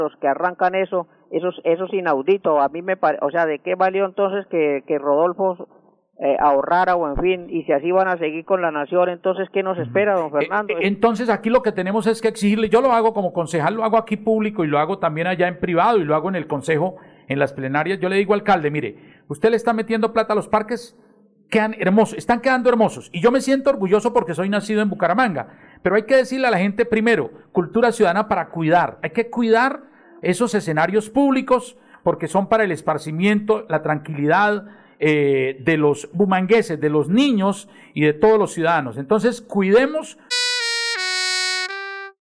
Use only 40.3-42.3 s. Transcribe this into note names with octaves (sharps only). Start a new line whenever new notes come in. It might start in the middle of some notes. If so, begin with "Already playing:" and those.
Already playing: B4
A#4
F#4
G4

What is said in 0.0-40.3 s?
los que arrancan eso, eso, eso es inaudito. A mí me parece, o sea, ¿de qué valió entonces que, que Rodolfo eh, ahorrara o en fin, y si así van a seguir con la nación, entonces ¿qué nos espera, don eh, Fernando? Eh, entonces aquí lo que tenemos es que exigirle, yo lo hago como concejal, lo hago aquí público y lo hago también allá en privado y lo hago en el consejo, en las plenarias, yo le digo al alcalde, mire, usted le está metiendo plata a los parques, quedan hermosos, están quedando hermosos. Y yo me siento orgulloso porque soy nacido en Bucaramanga. Pero hay que decirle a la gente primero, cultura ciudadana para cuidar. Hay que cuidar esos escenarios públicos porque son para el esparcimiento, la tranquilidad eh, de los bumangueses, de los niños y de todos los ciudadanos. Entonces, cuidemos